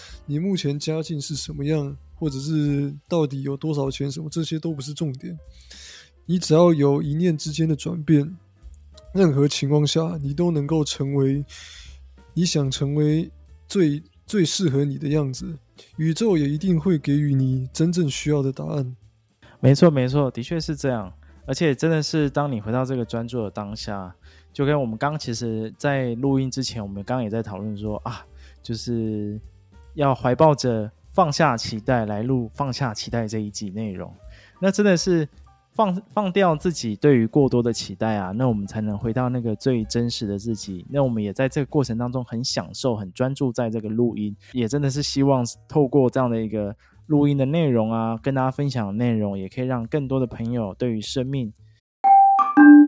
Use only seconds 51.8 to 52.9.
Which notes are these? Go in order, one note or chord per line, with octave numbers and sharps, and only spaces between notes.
G5
D6
D4